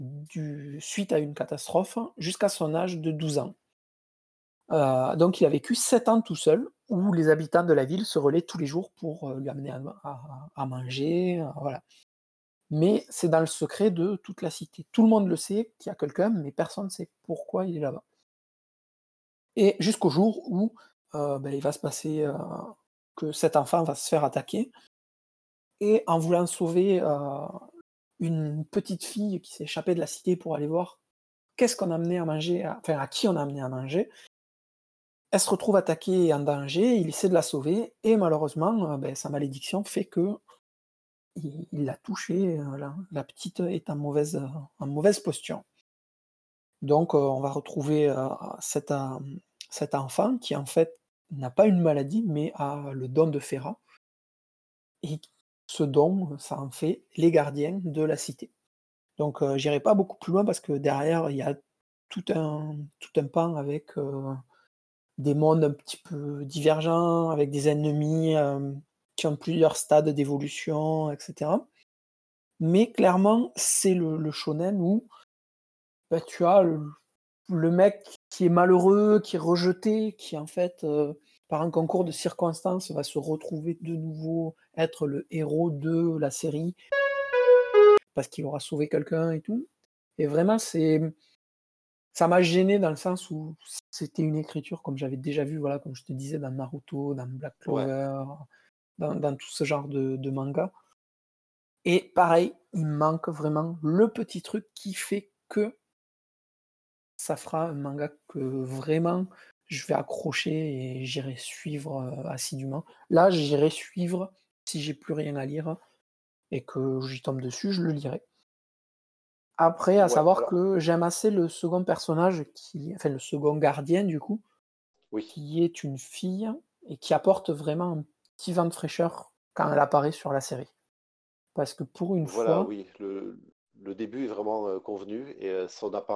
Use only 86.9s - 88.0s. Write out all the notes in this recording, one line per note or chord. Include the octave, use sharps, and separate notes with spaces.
C#5
B4
G#4